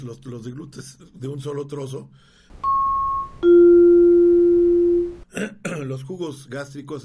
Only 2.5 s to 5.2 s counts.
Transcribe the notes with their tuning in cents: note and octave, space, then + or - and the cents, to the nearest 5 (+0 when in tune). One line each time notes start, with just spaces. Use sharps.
C#6 -30
F4 -10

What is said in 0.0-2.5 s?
los, los glutes de un solo trozo